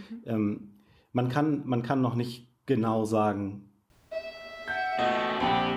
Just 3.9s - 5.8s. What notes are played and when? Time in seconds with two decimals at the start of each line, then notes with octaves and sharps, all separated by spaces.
4.12 E5
4.68 F#5 G6
4.99 B2 A3 D#5
5.40 A#1 C4 G4 F#5 B5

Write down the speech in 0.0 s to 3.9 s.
Mhm. Ähm, man kann, man kann noch nicht genau sagen,